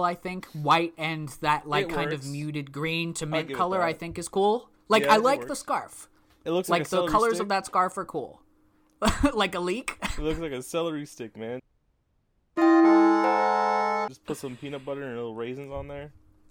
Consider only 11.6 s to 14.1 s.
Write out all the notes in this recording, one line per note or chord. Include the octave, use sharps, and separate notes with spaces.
E4 F4 D#5 G5
G#3 A4
C5 F#5 A#5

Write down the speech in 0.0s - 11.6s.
I think white and that like It kind of muted green to mint color. I think is cool. Like Yeah, I like the scarf. It looks Like like, the colors stick. of that scarf are cool. like a leak. It looks like a celery stick, man.